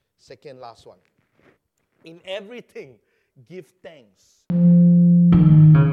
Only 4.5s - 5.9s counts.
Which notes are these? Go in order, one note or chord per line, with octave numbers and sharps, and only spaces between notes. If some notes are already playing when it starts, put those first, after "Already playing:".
Already playing: F3
D#3
C#3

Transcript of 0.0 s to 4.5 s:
second last one. In everything, give thanks.